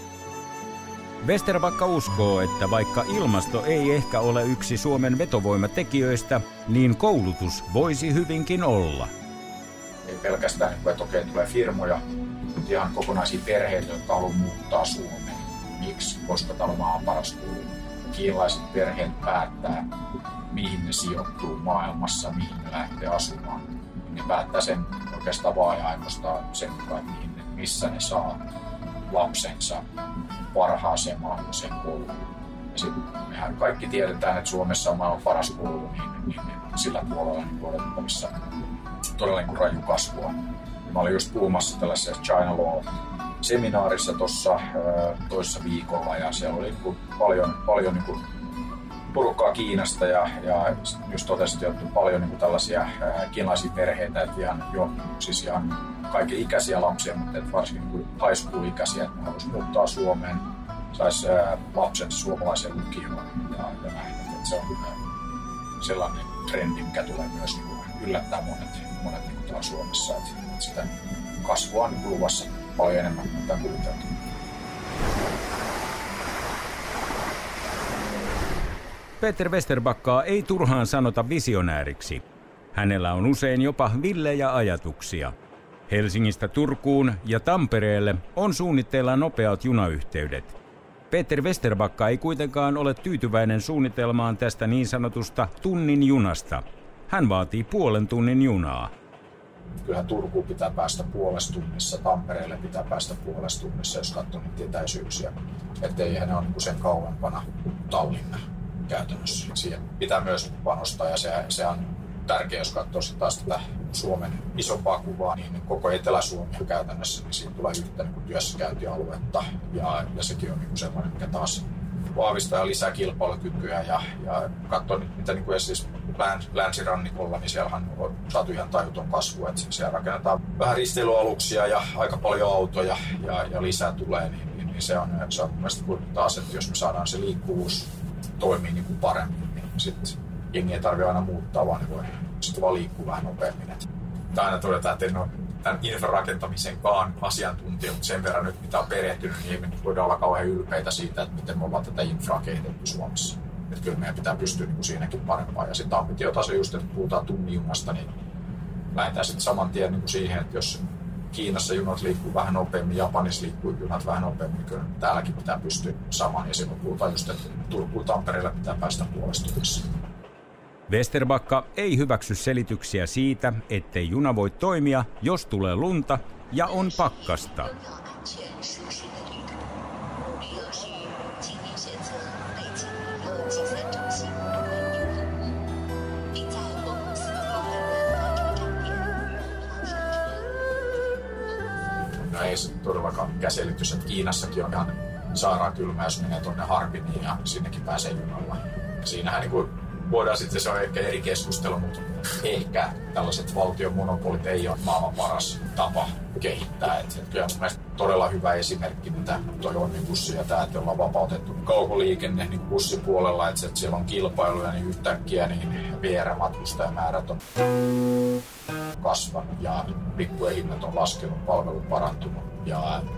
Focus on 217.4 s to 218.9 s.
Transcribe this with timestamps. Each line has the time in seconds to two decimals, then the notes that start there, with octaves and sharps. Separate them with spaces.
217.56 B2 B3 F4
218.68 D#3